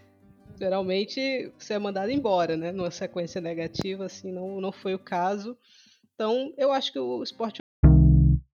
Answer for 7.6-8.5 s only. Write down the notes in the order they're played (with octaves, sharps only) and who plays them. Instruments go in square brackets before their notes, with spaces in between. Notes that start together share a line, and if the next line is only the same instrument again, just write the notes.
[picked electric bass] C2 C3 D#3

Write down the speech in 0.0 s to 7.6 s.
Geralmente você é mandado embora, né? Numa sequência negativa, assim, não, não foi o caso. Então, eu acho que o Sport